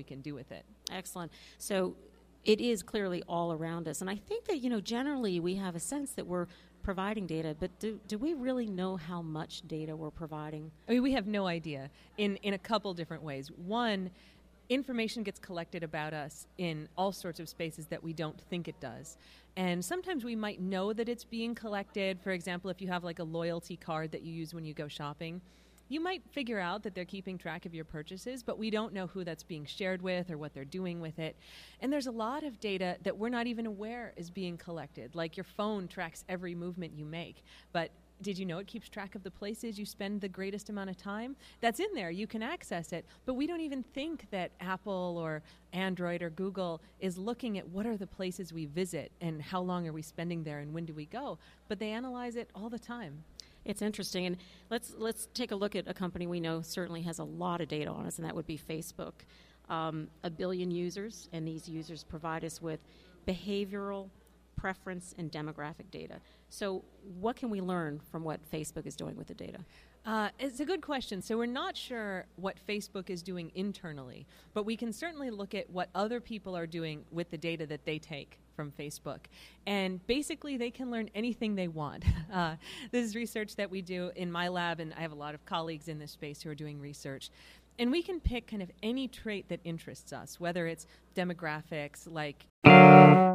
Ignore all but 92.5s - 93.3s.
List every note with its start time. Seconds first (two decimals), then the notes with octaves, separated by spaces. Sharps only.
92.66 D3 F#3 A#4 F5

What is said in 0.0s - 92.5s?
can do with it. Excellent. So it is clearly all around us and I think that you know generally we have a sense that we're providing data, but do, do we really know how much data we're providing? I mean, we have no idea in, in a couple different ways. One, information gets collected about us in all sorts of spaces that we don't think it does. And sometimes we might know that it's being collected. For example, if you have like a loyalty card that you use when you go shopping, you might figure out that they're keeping track of your purchases, but we don't know who that's being shared with or what they're doing with it. And there's a lot of data that we're not even aware is being collected. Like your phone tracks every movement you make, but did you know it keeps track of the places you spend the greatest amount of time? That's in there. You can access it. But we don't even think that Apple or Android or Google is looking at what are the places we visit and how long are we spending there and when do we go. But they analyze it all the time. It's interesting, and let's let's take a look at a company we know certainly has a lot of data on us, and that would be Facebook. Um, a billion users, and these users provide us with behavioral preference and demographic data. So, what can we learn from what Facebook is doing with the data? Uh, it's a good question. So, we're not sure what Facebook is doing internally, but we can certainly look at what other people are doing with the data that they take from Facebook. And basically, they can learn anything they want. Uh, this is research that we do in my lab, and I have a lot of colleagues in this space who are doing research. And we can pick kind of any trait that interests us, whether it's demographics like